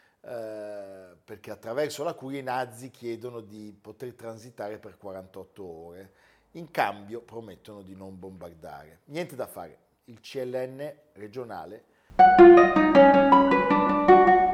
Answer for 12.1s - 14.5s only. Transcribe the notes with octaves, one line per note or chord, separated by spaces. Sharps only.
F#5
F4
D#5
D#4
C#4
C#4
B5
B4
D4
D4
F#4
F#4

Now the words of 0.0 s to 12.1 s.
eh, perché attraverso la curia i nazi chiedono di poter transitare per 48 ore, in cambio promettono di non bombardare. Niente da fare, il CLN regionale